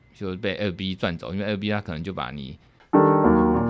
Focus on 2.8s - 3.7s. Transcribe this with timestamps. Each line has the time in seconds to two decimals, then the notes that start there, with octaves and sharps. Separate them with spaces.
2.93 D#3 G3 D4 A4
3.24 D#2 D#3 F#3
3.54 A#2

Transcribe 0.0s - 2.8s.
就被二 B 赚走，因为二 B 它可能就把你